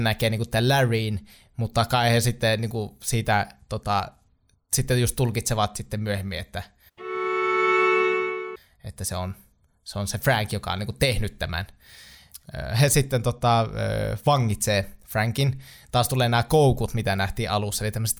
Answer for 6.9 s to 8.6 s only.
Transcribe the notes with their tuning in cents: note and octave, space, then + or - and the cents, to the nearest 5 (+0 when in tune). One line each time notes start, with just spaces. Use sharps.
F#4 +0 A4 +0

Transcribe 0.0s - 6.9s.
näkee niinku, tämän Larryn, mutta kai he sitten niinku, siitä tota, sitten just tulkitsevat sitten myöhemmin, että,